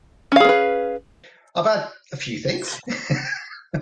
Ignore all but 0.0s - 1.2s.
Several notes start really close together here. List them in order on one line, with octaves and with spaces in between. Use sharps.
C#4 F5 G#4 B3 B4